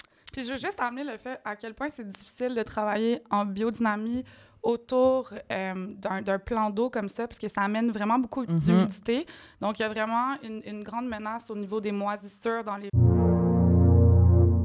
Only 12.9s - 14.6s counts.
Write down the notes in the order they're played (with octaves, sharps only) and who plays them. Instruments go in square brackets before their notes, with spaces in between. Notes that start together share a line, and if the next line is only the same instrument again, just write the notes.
[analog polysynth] F2 A#2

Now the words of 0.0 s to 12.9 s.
Puis je veux juste amener le fait à quel point c'est difficile de travailler en biodynamie autour euh, d'un d'un plan d'eau comme ça, parce que ça amène vraiment beaucoup Mhm. d'humidité. Donc, il y a vraiment une, une grande menace au niveau des moisissures dans les